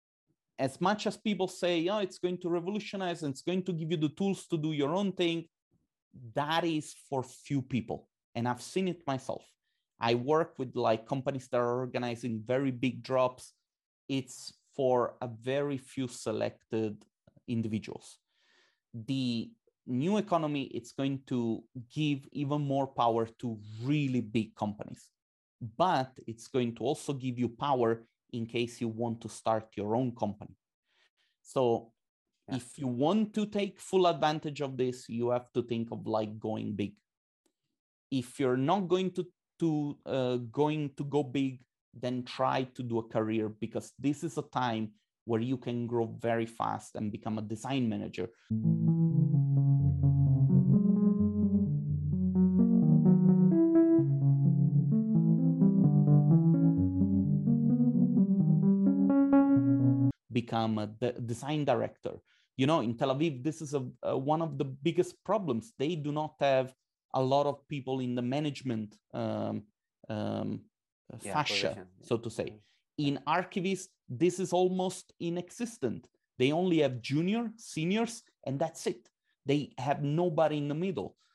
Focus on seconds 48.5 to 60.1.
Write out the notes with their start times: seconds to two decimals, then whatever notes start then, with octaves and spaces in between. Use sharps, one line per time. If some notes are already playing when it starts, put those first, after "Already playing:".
Already playing: A2 A3
48.64 E3
48.87 E3
49.11 C#3
49.34 C#3
49.57 C#3
49.80 F2
50.03 C#3
50.27 C3
50.50 F#3
50.73 G#3
50.96 G#3
51.19 F#2
51.43 G3
51.66 D3
51.89 F2
52.13 F#3
52.35 F#3
52.59 A#3
52.82 D#3
53.05 F#3
53.29 F#3
53.51 E4
53.75 E4
53.98 C#3
54.22 C#3
54.45 F3
54.68 D3
54.92 A3
55.15 E3
55.38 C4
55.61 G3
55.84 D3
56.07 D3
56.31 E3
56.54 C#4
56.77 F#2
57.00 G3
57.24 D3
57.47 A#3
57.70 B3
57.94 F#3
58.17 G3
58.40 D#3
58.63 G3
58.87 C#4
59.10 C#4
59.33 C#4
59.56 B2
59.79 B2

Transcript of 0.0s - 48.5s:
as much as people say oh it's going to revolutionize and it's going to give you the tools to do your own thing that is for few people and i've seen it myself. I work with like companies that are organizing very big drops. It's for a very few selected individuals. The new economy it's going to give even more power to really big companies but it's going to also give you power in case you want to start your own company. So yeah. if you want to take full advantage of this you have to think of like going big. If you're not going to to uh, going to go big then try to do a career because this is a time where you can grow very fast and become a design manager